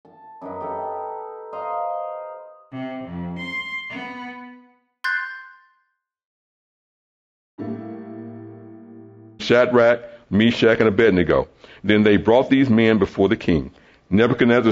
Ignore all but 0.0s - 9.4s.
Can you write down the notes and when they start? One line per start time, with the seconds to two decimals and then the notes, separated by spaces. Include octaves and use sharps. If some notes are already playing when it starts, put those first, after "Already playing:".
0.05 A5
0.42 F#2 D#4 B4
0.61 G4 A4
1.52 C5 D#5 F5 A#5
2.71 C3
3.03 F2
3.38 C6
3.89 B3
5.04 C6 F#6 G6 A6 C7
7.58 A2 G3 A3 A#3